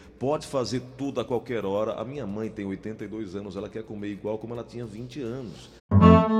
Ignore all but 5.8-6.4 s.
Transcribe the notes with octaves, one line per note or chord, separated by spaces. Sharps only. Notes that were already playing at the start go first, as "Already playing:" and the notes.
G2
F2 A3
A3